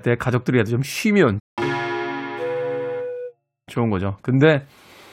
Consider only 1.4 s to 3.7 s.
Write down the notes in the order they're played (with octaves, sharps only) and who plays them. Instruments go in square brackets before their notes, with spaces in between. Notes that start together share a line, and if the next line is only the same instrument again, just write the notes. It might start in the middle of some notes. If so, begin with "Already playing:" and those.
[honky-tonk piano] A#2 C#3
[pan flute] B4